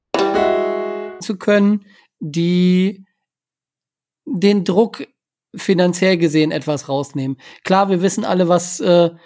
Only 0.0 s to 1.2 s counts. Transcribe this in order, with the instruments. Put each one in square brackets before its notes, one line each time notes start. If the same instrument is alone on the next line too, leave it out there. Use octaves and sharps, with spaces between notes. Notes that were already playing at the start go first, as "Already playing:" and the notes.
[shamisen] E3 G3
[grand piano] G#3 F#4 E5